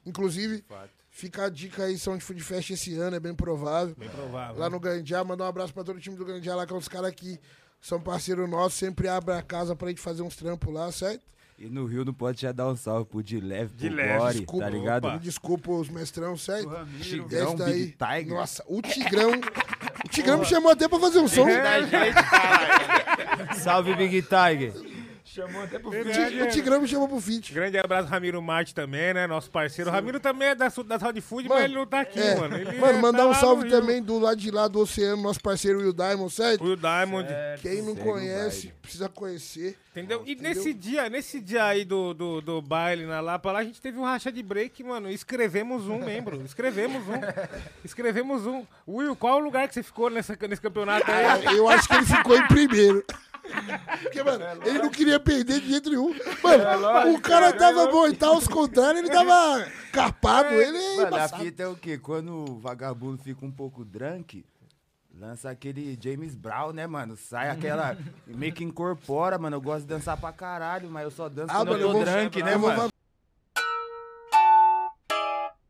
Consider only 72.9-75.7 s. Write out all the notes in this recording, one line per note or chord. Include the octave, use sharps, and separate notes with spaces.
A#4 E6 F#6
F#4 A5 D6
E4 G#4 D5 D#5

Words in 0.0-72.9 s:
inclusive, fica a dica aí, São de Food Fest esse ano, é bem provável. Bem provável. Lá no Gandiá, mandar um abraço pra todo o time do Gandiá lá, que é uns caras que são parceiro nosso, sempre abre a casa pra gente fazer uns trampos lá, certo? E no Rio não pode já dar um salve pro de leve, pro De leve, Gore, Desculpa, tá ligado? Me desculpa os mestrão, certo? E Tigrão, daí, Big Tiger. nossa, o Tigrão, o Tigrão me chamou até pra fazer um som. Da gente. Salve, Big Tiger. Chamou até pro Ti- O Tigrão me chamou pro feat. Grande abraço, Ramiro Marte também, né? Nosso parceiro. O Ramiro também é da, da Sound Food, Mano, mas ele não tá aqui, É. mano. Ele Mano, é- mandar tá um salve também do lado de lá do oceano, nosso parceiro Will Diamond, certo? Will Diamond. Quem não conhece, baile. precisa conhecer. Entendeu? E nesse dia, nesse dia aí do, do, do baile na Lapa, lá a gente teve um racha de break, mano. Escrevemos um membro. Escrevemos um. Escrevemos um. Will, qual o lugar que você ficou nessa, nesse campeonato aí? Eu acho que ele ficou em primeiro. Porque, mano, ele não queria perder de jeito nenhum. Mano, o cara tava bom e tal, aos contrários, ele tava carpado. Ele é Mano, a fita é o quê? Quando o vagabundo fica um pouco drunk, lança aquele James Brown, né, mano? Sai aquela. meio que incorpora, mano. Eu gosto de dançar pra caralho, mas eu só danço Ah, quando mano, eu tô vou, drunk, né, eu vou mano?